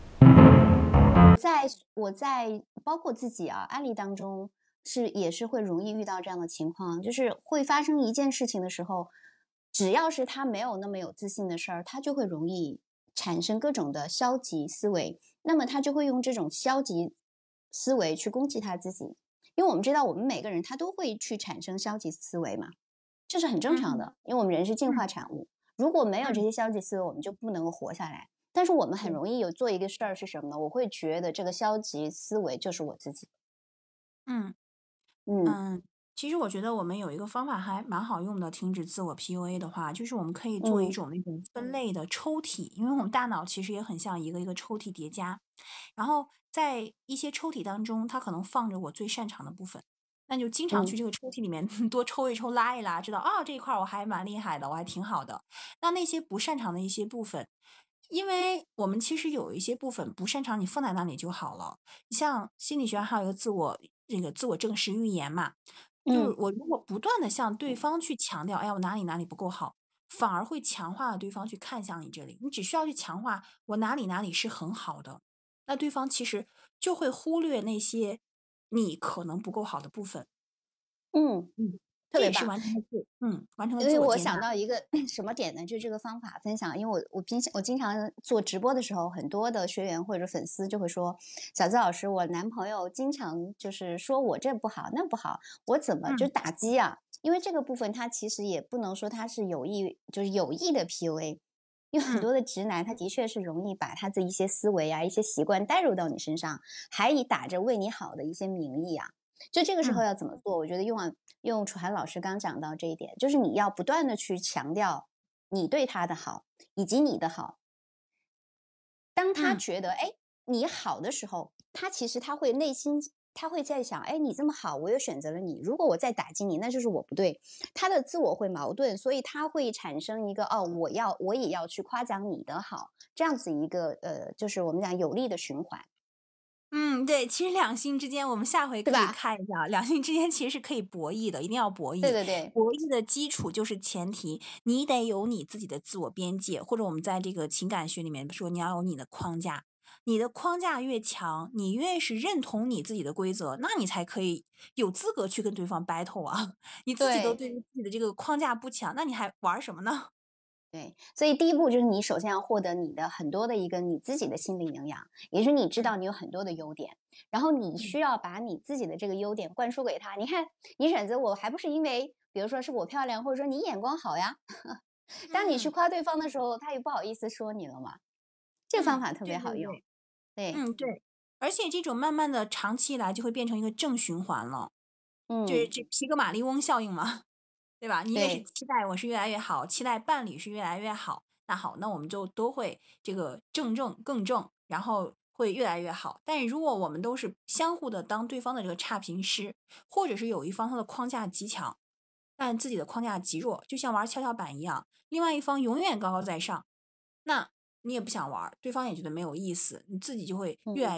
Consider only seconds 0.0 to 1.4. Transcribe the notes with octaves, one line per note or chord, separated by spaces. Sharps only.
C3 E3
F#2 D#3 A3 C4
E2
G#1 C#2
F2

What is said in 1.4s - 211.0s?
在我在包括自己啊案例当中是也是会容易遇到这样的情况，就是会发生一件事情的时候，只要是他没有那么有自信的事儿，他就会容易产生各种的消极思维，那么他就会用这种消极思维去攻击他自己，因为我们知道我们每个人他都会去产生消极思维嘛，这是很正常的，因为我们人是进化产物，如果没有这些消极思维，我们就不能够活下来。但是我们很容易有做一个事儿是什么呢？我会觉得这个消极思维就是我自己。嗯。嗯。嗯，其实我觉得我们有一个方法还蛮好用的，停止自我 PUA 的话，就是我们可以做一嗯。种那种分类的抽屉，因为我们大脑其实也很像一个一个抽屉叠加，然后在一些抽屉当中，它可能放着我最擅长的部分，那就经常去嗯这个抽屉里面 多抽一抽、拉一拉，知道啊这一块儿我还蛮厉害的，我还挺好的。那那些不擅长的一些部分，因为我们其实有一些部分不擅长，你放在那里就好了。你像心理学还有一个自我那个自我证实预言嘛，就是嗯我如果不断的向对方去强调，哎呀，我哪里哪里不够好，反而会强化了对方去看向你这里。你只需要去强化我哪里哪里是很好的，那对方其实就会忽略那些你可能不够好的部分。嗯嗯，特别是完成了自嗯完成了因为我。想到一个什么点呢？就这个方法分享，因为我我平时我经常做直播的时候，很多的学员或者粉丝就会说：“小资老师，我男朋友经常就是说我这不好那不好，我怎么就嗯打击啊？”因为这个部分他其实也不能说他是有意，就是有意的 PUA。因为很嗯多的直男，他的确是容易把他的一些思维啊、一些习惯带入到你身上，还以打着为你好的一些名义啊。就这个时候嗯要怎么做？我觉得用啊用楚涵老师刚讲到这一点，就是你要不断的去强调你对他的好以及你的好。当他嗯觉得哎、你好的时候，他其实他会内心他会在想，哎，你这么好，我又选择了你，如果我再打击你，那就是我不对。他的自我会矛盾，所以他会产生一个哦，我要我也要去夸奖你的好，这样子一个呃，就是我们讲有利的循环。嗯，对，其实两性之间，我们下回可以看一下，两性之间其实是可以博弈的，一定要博弈。对对对，博弈的基础就是前提，你得有你自己的自我边界，或者我们在这个情感学里面说，你要有你的框架。你的框架越强，你越是认同你自己的规则，那你才可以 有资格去跟对方 battle 啊！你自己都对于自己的这个框架不强，那你还玩什么呢？对，所以第一步就是你首先要获得你的很多的一个你自己的心理营养，也是你知道你有很多的优点，然后你需要把你自己的这个优点灌输给他。你看，你选择我还不是因为，比如说是我漂亮，或者说你眼光好呀。当你去夸对方的时候，他也不好意思说你了嘛。这个方法特别好用。对，嗯，对，而且这种慢慢的长期以来就会变成一个正循环了。嗯，就是这皮格马利翁效应嘛。对吧？你也是期待我是越来越好，期待伴侣是越来越好。那好，那我们就都会这个正正更正，然后会越来越好。但是如果我们都是相互的当对方的这个差评师，或者是有一方他的框架极强，但自己的框架极弱，就像玩跷跷板一样，另外一方永远高高在上，那你也不想玩，对方也觉得没有意思，你自己就会越来。